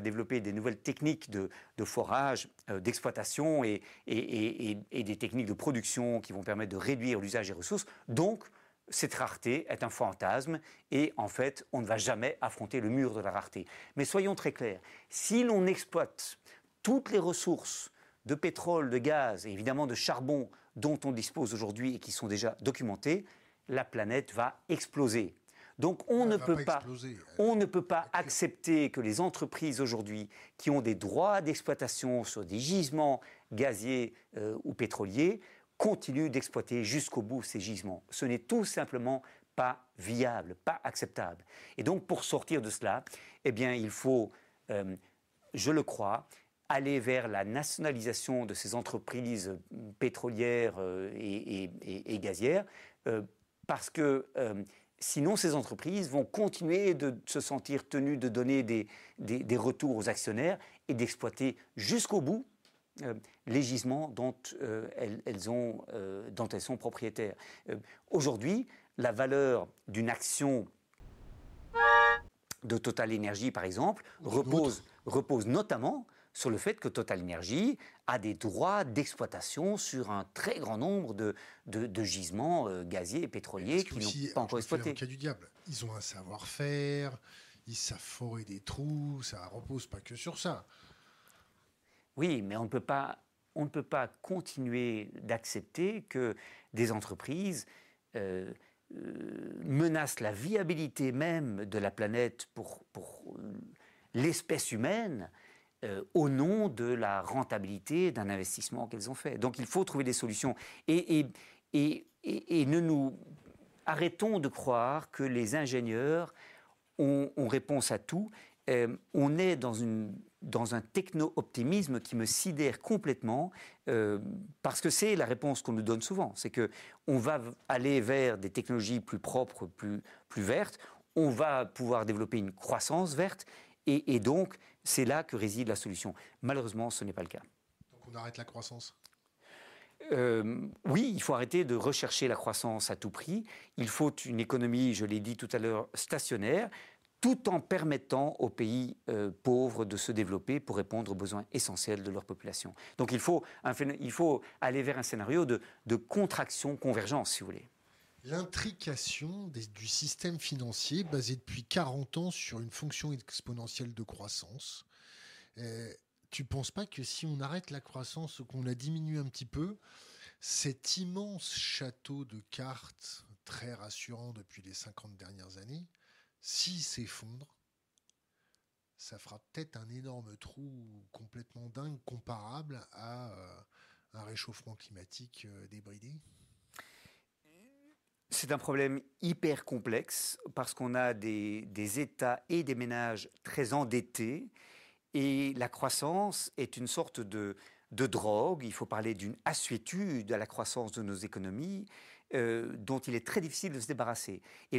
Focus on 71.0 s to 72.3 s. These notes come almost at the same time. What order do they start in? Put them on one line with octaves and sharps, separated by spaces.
A#4 G#5 D5 A#5